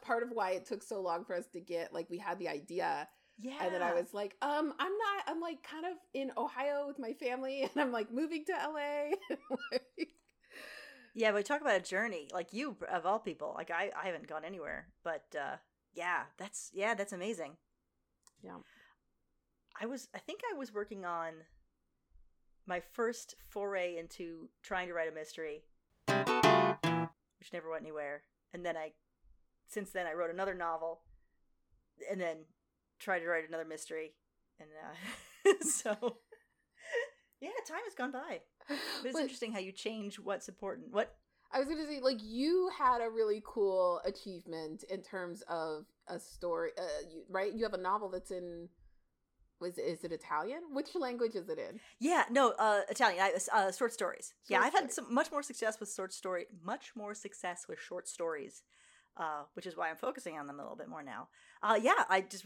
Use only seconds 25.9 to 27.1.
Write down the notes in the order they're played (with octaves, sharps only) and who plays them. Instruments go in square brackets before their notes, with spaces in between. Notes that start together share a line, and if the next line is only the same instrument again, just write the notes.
[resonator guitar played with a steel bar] C3 G3 G#3
B3 F#4 A4
C#3 G3 A3 F4 F#4 G#4
A#2 E3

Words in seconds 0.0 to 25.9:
part of why it took so long for us to get like we had the idea yeah. And then I was like, um, I'm not, I'm like kind of in Ohio with my family and I'm like moving to LA. yeah, but talk about a journey. Like you, of all people, like I, I haven't gone anywhere, but uh, yeah, that's, yeah, that's amazing. Yeah. I was, I think I was working on my first foray into trying to write a mystery,